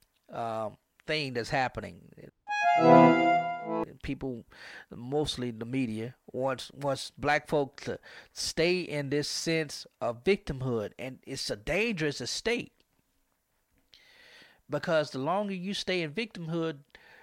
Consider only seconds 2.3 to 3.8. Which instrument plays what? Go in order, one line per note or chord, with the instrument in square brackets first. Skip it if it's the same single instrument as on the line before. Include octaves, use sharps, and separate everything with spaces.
[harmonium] G#5
F5
C3 E3 B3 E4 E5
F5
E3 A3 E4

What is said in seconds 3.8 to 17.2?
People, mostly the media, wants wants black folk to stay in this sense of victimhood, and it's a dangerous state because the longer you stay in victimhood,